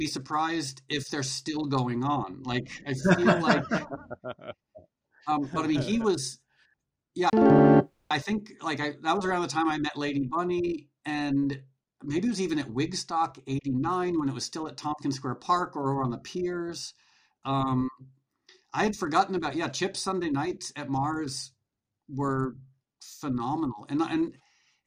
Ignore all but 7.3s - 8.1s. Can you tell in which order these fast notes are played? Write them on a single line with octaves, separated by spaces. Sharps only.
A3 F4 C#4 G4 D3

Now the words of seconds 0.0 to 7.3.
be surprised if they're still going on. Like I feel like, um, but I mean, he was, yeah.